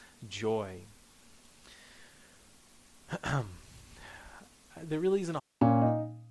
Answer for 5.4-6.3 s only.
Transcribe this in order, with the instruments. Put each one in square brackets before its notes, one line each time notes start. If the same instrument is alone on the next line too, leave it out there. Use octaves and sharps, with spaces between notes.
[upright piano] A#2 [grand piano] C#4
[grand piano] D#4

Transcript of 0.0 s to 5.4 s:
joy. there really isn't a